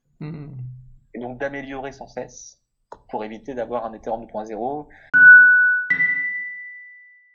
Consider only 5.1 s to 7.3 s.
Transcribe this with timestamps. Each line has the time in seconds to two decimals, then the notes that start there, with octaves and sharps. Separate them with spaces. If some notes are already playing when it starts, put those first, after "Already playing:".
5.14 F#6
5.90 B6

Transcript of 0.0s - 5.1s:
Hmm. Et donc d'améliorer sans cesse pour éviter d'avoir un Ethereum 2.0